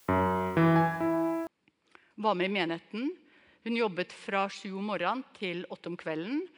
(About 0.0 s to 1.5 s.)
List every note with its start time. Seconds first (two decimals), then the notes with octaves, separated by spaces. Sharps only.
0.08 F#2
0.57 E3
0.76 G#5
1.00 E4